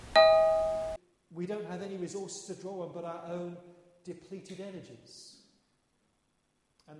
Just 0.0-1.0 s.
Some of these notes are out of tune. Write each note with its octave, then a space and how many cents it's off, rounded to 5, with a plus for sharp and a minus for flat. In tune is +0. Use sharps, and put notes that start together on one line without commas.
D#5 +45 G#5 -40 D#6 -5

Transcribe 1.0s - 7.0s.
we don't have any resources to draw on but our own depleted energies. And